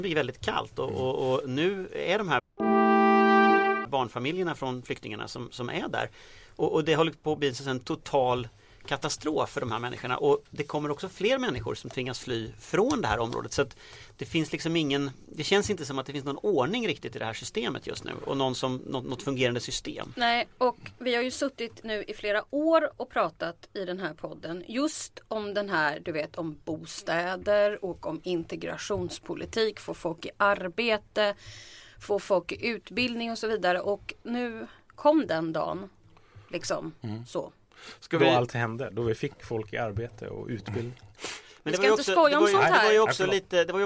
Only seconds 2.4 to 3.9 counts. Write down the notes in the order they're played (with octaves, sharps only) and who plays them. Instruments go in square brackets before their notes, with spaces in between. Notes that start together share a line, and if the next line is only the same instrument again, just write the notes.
[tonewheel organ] A3 E4 [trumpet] G4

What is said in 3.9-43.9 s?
barnfamiljerna från flyktingarna som, som är där. Och, och det håller på att bli en total katastrof för de här människorna. Och det kommer också fler människor som tvingas fly från det här området. Så att det finns liksom ingen Det känns inte som att det finns någon ordning riktigt i det här systemet just nu och någon som, något, något fungerande system. Nej, och vi har ju suttit nu i flera år och pratat i den här podden just om den här, du vet, om bostäder och om integrationspolitik, få folk i arbete, få folk i utbildning och så vidare. Och nu kom den dagen, liksom så. Ska Då vi, allt hände. Då vi fick folk i arbete och utbildning. Men Vi det var också, skoja det om var ju, det var ju också lite, det var ju